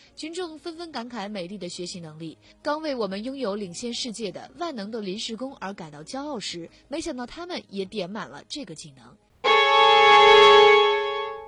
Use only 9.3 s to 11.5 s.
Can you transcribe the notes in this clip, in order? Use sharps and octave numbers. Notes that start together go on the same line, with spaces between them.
G#4 A4 C#5